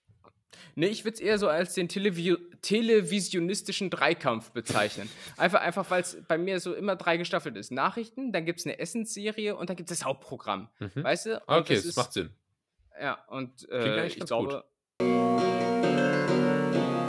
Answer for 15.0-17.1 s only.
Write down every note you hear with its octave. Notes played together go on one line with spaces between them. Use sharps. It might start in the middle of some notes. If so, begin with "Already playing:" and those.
Already playing: B2 F#3 A#3 A#4
B2 F#3 A#3 A#4
A#4
D3 F#3 B3 C5
C5
B4
D3 F#3 B3 A#4
C#3 F3 G#3